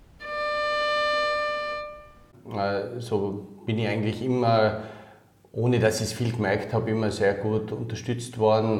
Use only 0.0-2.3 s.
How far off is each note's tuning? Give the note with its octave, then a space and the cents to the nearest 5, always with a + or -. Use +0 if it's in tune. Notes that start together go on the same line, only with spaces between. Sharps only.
D5 +25